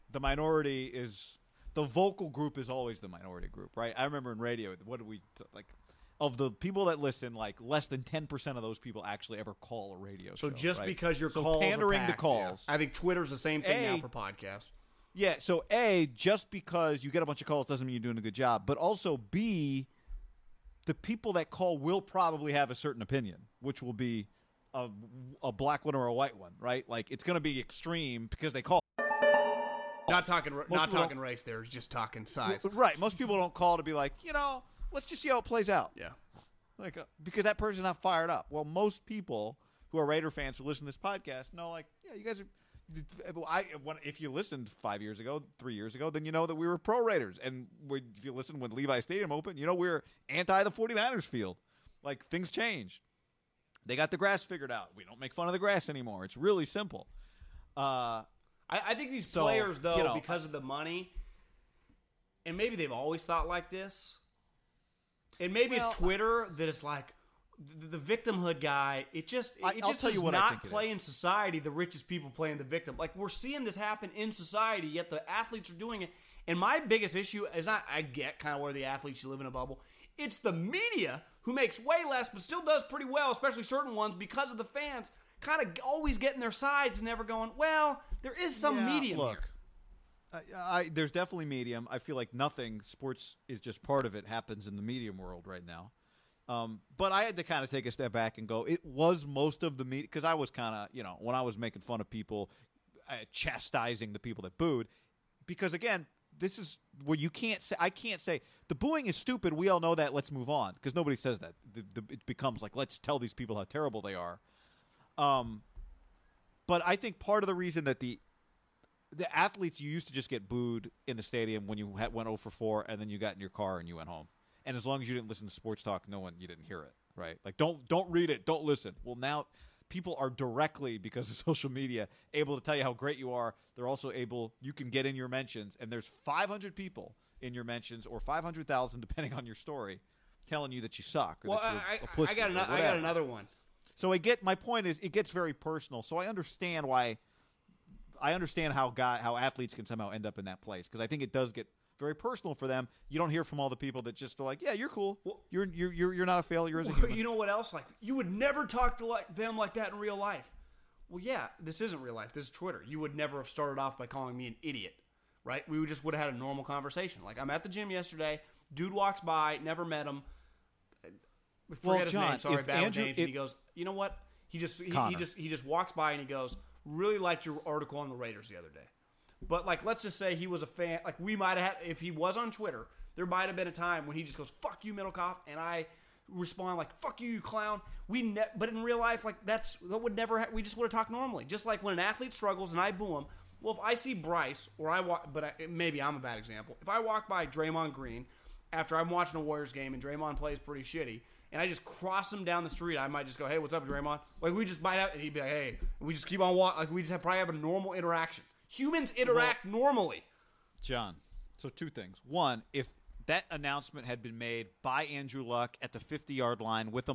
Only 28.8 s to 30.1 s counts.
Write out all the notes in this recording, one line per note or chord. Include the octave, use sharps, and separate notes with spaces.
D5
A5
D5
A#5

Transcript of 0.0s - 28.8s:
The minority is the vocal group is always the minority group, right? I remember in radio, what did we like? Of the people that listen, like less than ten percent of those people actually ever call a radio show. So show. just right? because your so calls pandering the calls, I think Twitter's the same thing A- now for podcasts. Yeah, so A, just because you get a bunch of calls doesn't mean you're doing a good job. But also B, the people that call will probably have a certain opinion, which will be a, a black one or a white one, right? Like it's going to be extreme because they call.